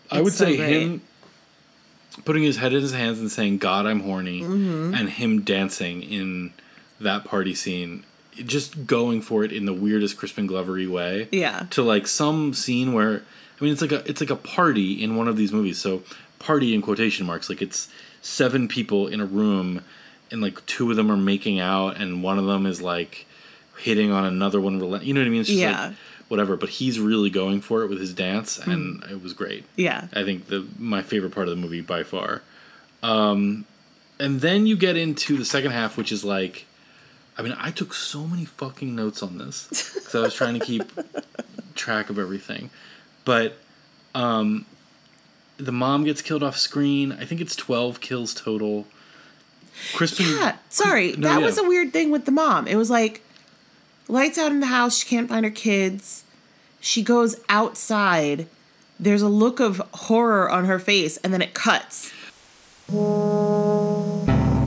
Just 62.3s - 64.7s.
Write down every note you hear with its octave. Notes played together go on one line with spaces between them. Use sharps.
E3 G3 G#3
C#2 A2 C3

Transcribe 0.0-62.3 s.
I would so say great. him putting his head in his hands and saying "God, I'm horny," Mm-hmm. and him dancing in that party scene, just going for it in the weirdest Crispin Glovery way. Yeah. To like some scene where, I mean, it's like a it's like a party in one of these movies. So party in quotation marks, like it's seven people in a room, and like two of them are making out, and one of them is like hitting on another one. relent- You know what I mean? It's just Yeah. like whatever. But he's really going for it with his dance, and it was great. Yeah. I think the my favorite part of the movie by far. Um, and then you get into the second half, which is like, I mean, I took so many fucking notes on this because I was trying to keep track of everything. But um, the mom gets killed off screen. I think it's twelve kills total. Crispin, Yeah. Sorry, No, that yeah. was a weird thing with the mom. It was like lights out in the house, she can't find her kids. She goes outside. There's a look of horror on her face and then it cuts.